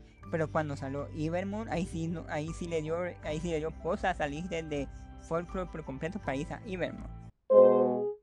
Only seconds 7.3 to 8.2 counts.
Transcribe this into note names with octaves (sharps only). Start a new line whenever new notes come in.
B2 G#3 C5
G#4